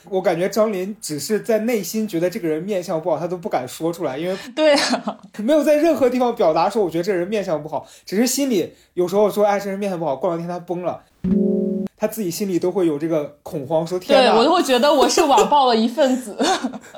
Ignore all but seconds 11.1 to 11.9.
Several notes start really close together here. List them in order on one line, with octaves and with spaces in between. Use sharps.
F#3 B3 G#3